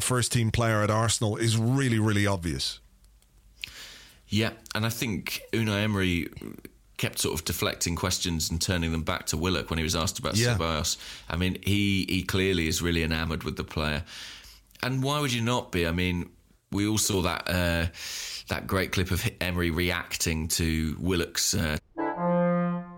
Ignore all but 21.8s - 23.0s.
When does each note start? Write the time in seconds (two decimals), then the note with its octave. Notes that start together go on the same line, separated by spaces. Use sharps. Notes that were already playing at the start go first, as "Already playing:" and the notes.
21.97 G#2 D3 E3 D4 E4
22.17 F3